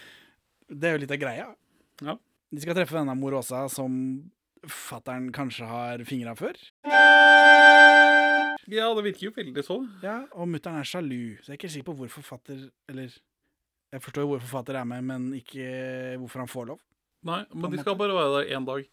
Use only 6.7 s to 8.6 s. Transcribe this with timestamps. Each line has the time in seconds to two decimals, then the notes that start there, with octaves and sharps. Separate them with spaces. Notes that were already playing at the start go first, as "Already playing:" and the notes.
6.87 D4 G5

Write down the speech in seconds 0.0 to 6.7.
Det er jo litt av greia. Ja. De skal treffe denne mor Åsa som fattern kanskje har fingra før.